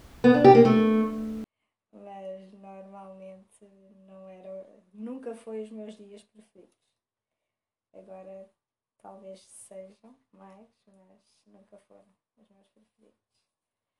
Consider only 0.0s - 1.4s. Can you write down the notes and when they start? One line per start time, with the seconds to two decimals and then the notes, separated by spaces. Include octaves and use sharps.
0.24 B3
0.34 D4
0.44 G4
0.55 A#3
0.65 A3